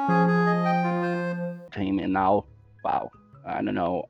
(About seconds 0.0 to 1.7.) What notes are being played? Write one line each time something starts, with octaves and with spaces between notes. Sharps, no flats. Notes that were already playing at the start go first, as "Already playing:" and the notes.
Already playing: C#4
F3 G#4
G#4
D#5
G5
F4
C5